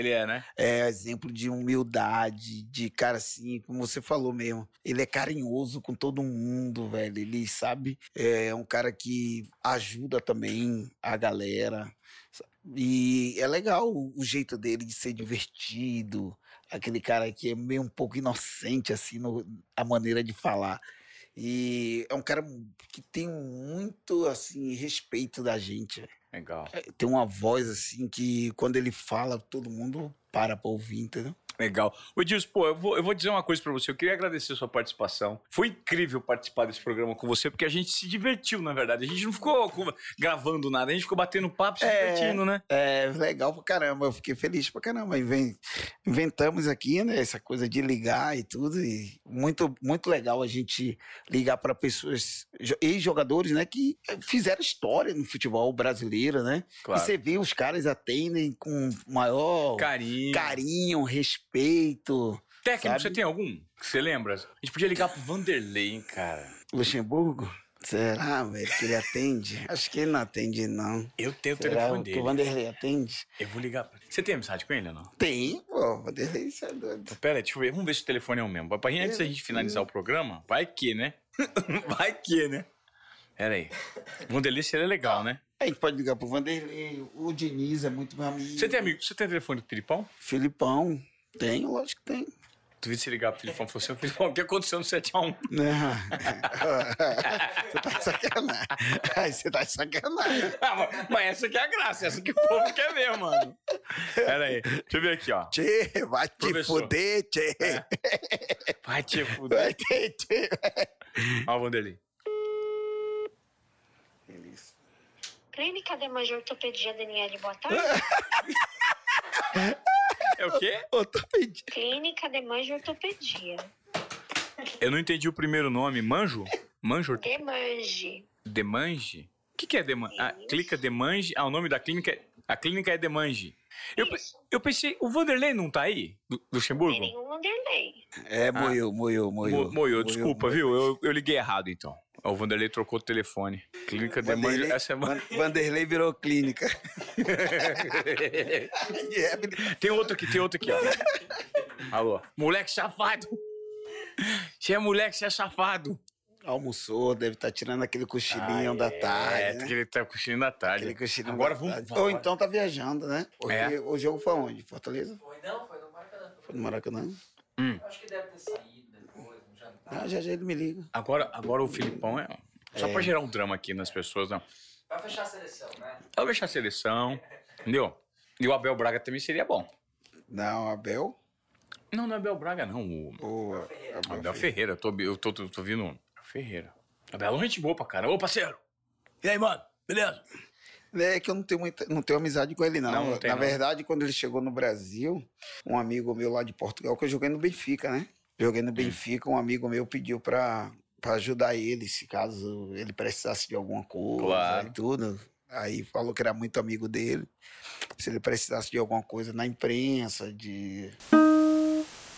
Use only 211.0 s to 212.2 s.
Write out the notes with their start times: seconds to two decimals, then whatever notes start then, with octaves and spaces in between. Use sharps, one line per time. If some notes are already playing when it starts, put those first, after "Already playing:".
211.13 D#4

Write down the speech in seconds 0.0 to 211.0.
Ele é, né? É exemplo de humildade, de cara assim, como você falou mesmo. Ele é carinhoso com todo mundo, velho. Ele sabe, é um cara que ajuda também a galera. E é legal o, o jeito dele de ser divertido, aquele cara que é meio um pouco inocente, assim, no- a maneira de falar. E é um cara que tem muito, assim, respeito da gente. Legal. Tem uma voz, assim, que quando ele fala, todo mundo para pra ouvir, entendeu? Legal. O Edilson, pô, eu vou, eu vou dizer uma coisa pra você. Eu queria agradecer a sua participação. Foi incrível participar desse programa com você, porque a gente se divertiu, na verdade. A gente não ficou gravando nada, a gente ficou batendo papo, se É. divertindo, né? É legal pra caramba, eu fiquei feliz pra caramba. Inven- Inventamos aqui, né, essa coisa de ligar e tudo. E muito, muito legal a gente ligar pra pessoas, jo- ex-jogadores, né, que fizeram história no futebol brasileiro, né? Claro. E você vê os caras atendem com maior Carinho. carinho, respeito. Técnico, sabe? você tem algum que você lembra? A gente podia ligar pro Vanderlei, hein, cara. Luxemburgo? Será, velho, que ele atende? Acho que ele não atende, não. Eu tenho o Será telefone que o dele. Vanderlei atende? Eu vou ligar pra ele. Você tem amizade com ele ou não? Tem, pô, Vanderlei, isso é doido. Pera aí, deixa eu ver. Vamos ver se o telefone é o mesmo. Pra gente, antes da gente finalizar o programa, vai que, né? vai que, né? Pera aí. Vanderlei seria legal, né? A gente pode ligar pro Vanderlei, o Diniz é muito meu amigo. Você tem amigo? Você tem telefone do Filipão? Filipão, tem, lógico que tem. Duvido se ligar pro Filipão e falar assim, "Ô, Filipão, o que aconteceu no 7x1? Não. você tá de sacanagem. Você tá de sacanagem. Ah, mas- mas essa que é a graça, essa que o povo quer ver, mano. Pera aí, deixa eu ver aqui, ó. Tchê, vai te Professor. fuder, tchê. Vai te fuder. Vai te, tchê. Ó o Vanderlei. Clínica Demanja Ortopedia Daniele, boa tarde. É o quê? Pedindo. Clínica Demanja Ortopedia. Eu não entendi o primeiro nome. Manjo? Manjo? Demange. Demange? O que, que é Demange? Ah, clica Demange. Ah, o nome da clínica é... A clínica é Demange. Eu, Isso. eu pensei, o Vanderlei não tá aí? Do Tem Luxemburgo? nenhum Vanderlei. É, moiou, moiou, moiou. Mo- Moiou, desculpa, moiou. viu? Eu, eu liguei errado, então. O Vanderlei trocou o telefone. Clínica Vanderlei, essa é... Van- Vanderlei virou clínica. Tem outro aqui, tem outro aqui, ó. Alô. Moleque safado. Você é moleque, você é safado. Almoçou, deve estar tirando aquele cochilinho da tarde. É, né? que ele tá cochilinho da tarde. Aquele cochilinho Agora da vamos... tarde. Ou então tá viajando, né? Porque É. o jogo foi onde? Fortaleza? Foi não, foi no Foi no Maracanã? Acho que deve ter saído Ah, já já ele me liga. Agora, agora o Filipão é. Só pra gerar um drama aqui nas pessoas, não. Vai fechar a seleção, né? Ela deixar a seleção, entendeu? E o Abel Braga também seria bom. Não, Abel. Não, não é Abel Braga, não. O O Abel Ferreira. Eu tô, eu tô, tô, tô vindo. Ferreira. Abel é um gente boa pra caramba. Ô, parceiro! E aí, mano? Beleza? É que eu não tenho, muita, não tenho amizade com ele, não. Não, não tem, Na não. verdade, quando ele chegou no Brasil, um amigo meu lá de Portugal, que eu joguei no Benfica, né? Joguei no Benfica, um amigo meu pediu pra, pra ajudar ele, se caso ele precisasse de alguma coisa Claro. e tudo. Aí falou que era muito amigo dele. Se ele precisasse de alguma coisa na imprensa, de.